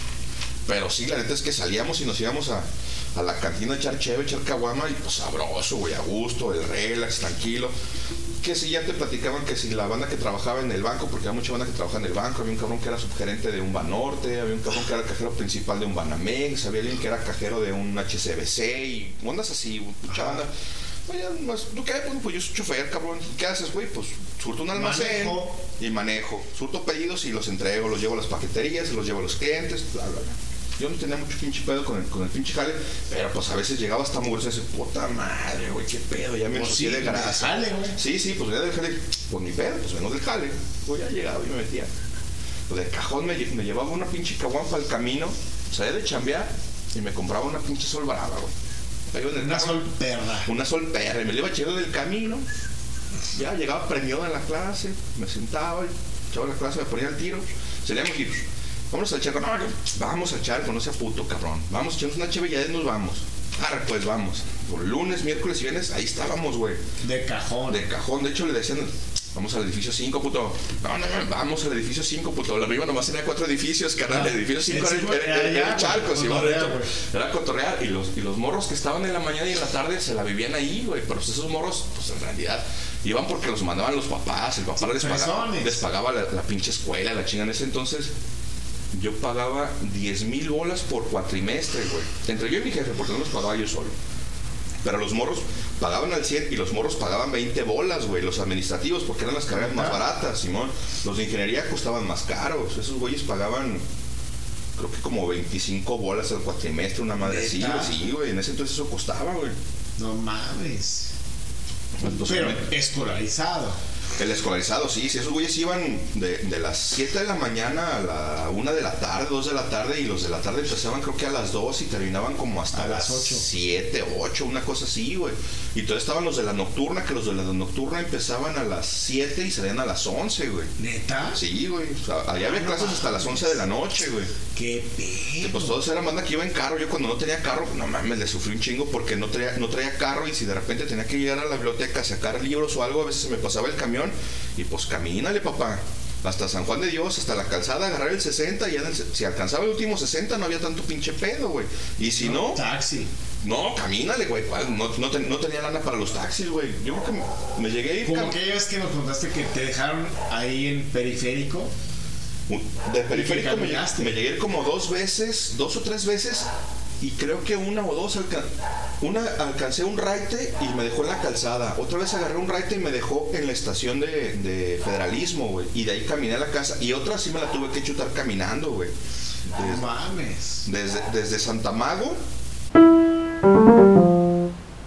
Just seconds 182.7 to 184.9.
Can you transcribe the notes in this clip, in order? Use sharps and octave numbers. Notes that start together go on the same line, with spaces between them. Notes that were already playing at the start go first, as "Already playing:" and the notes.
E4
G3
A3
A#3
G3
F3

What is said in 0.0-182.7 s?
Pero sí, la neta es que salíamos y nos íbamos a, a la cantina a echar cheve, echar caguama y pues sabroso, güey, a gusto, el relax, tranquilo. Que si ya te platicaban que si la banda que trabajaba en el banco, porque había mucha banda que trabajaba en el banco, había un cabrón que era subgerente de un Banorte, había un cabrón que era el cajero principal de un Banamex, había alguien que era cajero de un HCBC y ondas así, mucha banda. Oye, ¿tú qué? Pues, pues yo soy chofer, cabrón. ¿Qué haces, güey? Pues surto un almacén Manejo. y manejo. Surto pedidos y los entrego, los llevo a las paqueterías, los llevo a los clientes, bla, bla, bla. Yo no tenía mucho pinche pedo con el, con el pinche jale, pero pues a veces llegaba hasta mugroso y decía, puta madre, güey, qué pedo, ya me Pues sí, de grasa. jale, güey. Sí, sí, pues venía del jale, pues ni pedo, pues vengo del jale. Pues ya llegaba y me metía. Pues de cajón me, lle- me llevaba una pinche caguampa al camino, salía de chambear y me compraba una pinche sol brava, güey. El Una carro. sol perra. Una sol perra, y me la iba echando del camino. Ya llegaba premiado en la clase, me sentaba, echaba la clase, me ponía al tiro. Salíamos y vamos a echar, no, no, vamos a echar, no sea puto cabrón. Vamos, echamos una cheve y ya nos vamos. Arre, pues vamos. Por lunes, miércoles y viernes, ahí estábamos, güey. De cajón. De cajón, de hecho le decían, vamos al edificio 5, puto. No, no, no, vamos al edificio 5, puto. La arriba nomás tenía cuatro edificios, carnal. Ah, el edificio 5 el era, cinco era- el charco, sí. Era cotorrear. Y los, y los morros que estaban en la mañana y en la tarde se la vivían ahí, güey. Pero pues esos morros, pues en realidad, iban porque los mandaban los papás. El papá les pagaba, les pagaba la, la pinche escuela, la chinga. En ese entonces, yo pagaba 10 mil bolas por cuatrimestre, güey. Entre yo y mi jefe, porque no los pagaba yo solo. Pero los morros pagaban al 100 y los morros pagaban 20 bolas, güey, los administrativos, porque eran las carreras más baratas, Simón. Los de ingeniería costaban más caros. Esos güeyes pagaban, creo que como 25 bolas al cuatrimestre, una madre. Sí, güey, en ese entonces eso costaba, güey. No mames. Entonces, Pero escolarizado. El escolarizado, sí, sí, esos güeyes iban de, de las 7 de la mañana a la 1 de la tarde, 2 de la tarde, y los de la tarde empezaban creo que a las 2 y terminaban como hasta A las las ocho. 7, 8, una cosa así, güey. Y entonces estaban los de la nocturna, que los de la nocturna empezaban a las 7 y salían a las 11, güey. ¿Neta? Sí, güey. O sea, allá había clases hasta las 11 de la noche, güey. Qué Que pedo. pues todos eran banda que iba en carro. Yo cuando no tenía carro, no mames, le sufrí un chingo porque no traía, no traía carro y si de repente tenía que llegar a la biblioteca a sacar libros o algo, a veces se me pasaba el camión y pues camínale, papá. Hasta San Juan de Dios, hasta la calzada, agarrar el 60 y ya si alcanzaba el último 60 no había tanto pinche pedo, güey. Y si no, Taxi. no, camínale, güey. No, no, ten- no tenía lana para los taxis, güey. Yo creo que me, me llegué a ir Como aquella vez que nos contaste que te dejaron ahí en periférico. De periférico me, me llegué como dos veces, dos o tres veces, y creo que una o dos alca- una alcancé un raite y me dejó en la calzada. Otra vez agarré un raite y me dejó en la estación de, de federalismo, güey. Y de ahí caminé a la casa. Y otra sí me la tuve que chutar caminando, güey. No Des- mames. Desde, desde Santa Mago